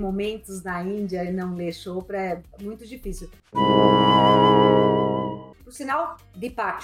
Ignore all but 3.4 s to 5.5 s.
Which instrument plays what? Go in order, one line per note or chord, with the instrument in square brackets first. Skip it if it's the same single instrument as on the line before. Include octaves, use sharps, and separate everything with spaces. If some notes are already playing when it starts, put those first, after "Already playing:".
[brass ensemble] C2 G#2 [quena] B5